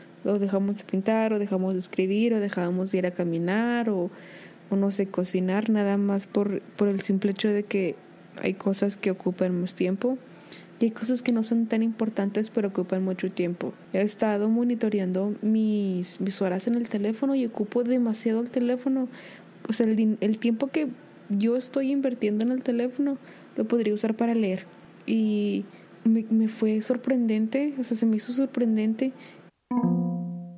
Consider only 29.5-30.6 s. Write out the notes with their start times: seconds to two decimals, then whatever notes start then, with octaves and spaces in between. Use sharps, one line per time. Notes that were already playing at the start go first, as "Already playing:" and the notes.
29.71 B3
29.77 A#3
29.83 F3